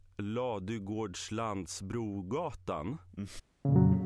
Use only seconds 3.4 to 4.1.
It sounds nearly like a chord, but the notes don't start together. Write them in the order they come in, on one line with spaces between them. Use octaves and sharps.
C#3 A#2 F2 F#3